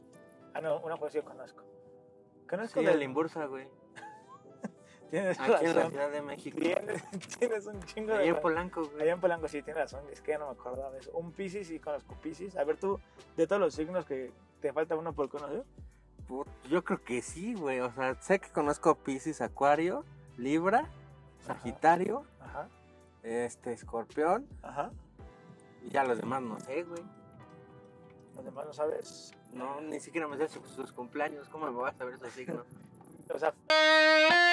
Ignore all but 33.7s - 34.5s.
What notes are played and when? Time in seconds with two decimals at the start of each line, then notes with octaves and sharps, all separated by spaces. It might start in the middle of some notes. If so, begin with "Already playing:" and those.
Already playing: D#4
34.31 F4